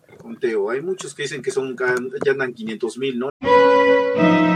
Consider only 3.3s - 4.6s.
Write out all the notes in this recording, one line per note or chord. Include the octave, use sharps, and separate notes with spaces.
C#4 B4
F3 D#4 E5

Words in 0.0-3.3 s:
conteo. Hay muchos que dicen que son ya andan 500 mil, ¿no?